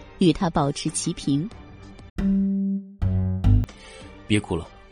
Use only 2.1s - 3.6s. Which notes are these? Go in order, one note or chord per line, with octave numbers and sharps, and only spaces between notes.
G3
F#2
G1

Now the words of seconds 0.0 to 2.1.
与他保持齐平。